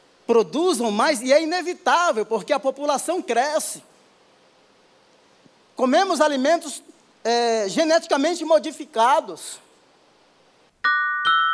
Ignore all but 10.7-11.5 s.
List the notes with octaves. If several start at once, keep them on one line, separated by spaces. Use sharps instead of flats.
D6 F#6 A#6
E6 F#6 G7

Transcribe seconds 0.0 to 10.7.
produzam mais, e é inevitável, porque a população cresce. Comemos alimentos é, geneticamente modificados.